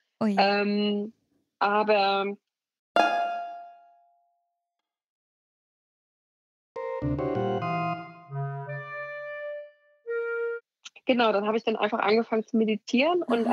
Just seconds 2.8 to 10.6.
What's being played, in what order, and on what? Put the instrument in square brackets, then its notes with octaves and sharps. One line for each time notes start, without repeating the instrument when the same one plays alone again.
[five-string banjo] F5 G#5
[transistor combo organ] A#4 C5
D2 C3 D4
D4 E4 F#4 G4 C5 C#5
A#2 G3 F4 G4 C5 F#5
E3 F5 C6 D#6
[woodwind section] C#3
D5
A#4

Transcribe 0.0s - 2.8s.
Oh ja. ähm, aber